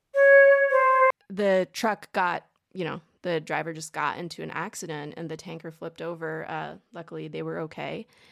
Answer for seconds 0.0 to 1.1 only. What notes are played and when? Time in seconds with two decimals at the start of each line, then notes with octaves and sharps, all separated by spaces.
0.15 C#5
0.71 C5